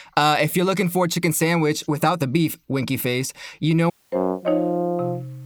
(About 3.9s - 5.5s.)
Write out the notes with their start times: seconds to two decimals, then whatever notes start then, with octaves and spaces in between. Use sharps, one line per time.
4.12 F#2 C5
4.45 F3 D#4 C#5 D#5
4.99 C3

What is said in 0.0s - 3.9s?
uh, if you're looking for a chicken sandwich without the beef, winky face, you know